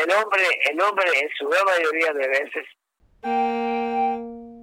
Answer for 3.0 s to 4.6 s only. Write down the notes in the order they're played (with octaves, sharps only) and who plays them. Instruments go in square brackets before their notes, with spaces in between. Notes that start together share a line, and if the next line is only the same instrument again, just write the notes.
[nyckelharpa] A#3 [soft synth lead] G5